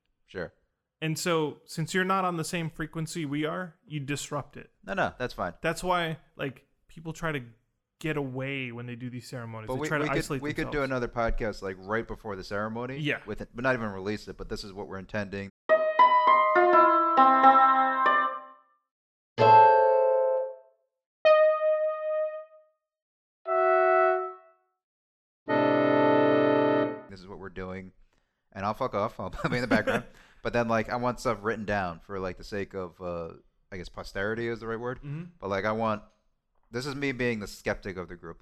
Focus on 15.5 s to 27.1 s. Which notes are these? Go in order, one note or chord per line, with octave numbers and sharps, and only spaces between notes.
D#5
B5
C6
F4
E4
C4
C4
D5
G#4 A4 C5 C#5 E5
D#5
F#4 E5
A2 C3 D4 A4 D#5